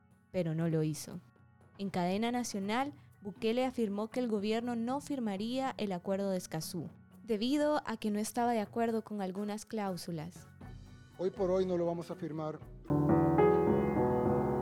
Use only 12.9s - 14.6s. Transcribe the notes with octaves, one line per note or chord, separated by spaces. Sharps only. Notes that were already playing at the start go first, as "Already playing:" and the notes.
Already playing: E2 D3 F#3
E2
F#3 G#4
C#2
B2
C#2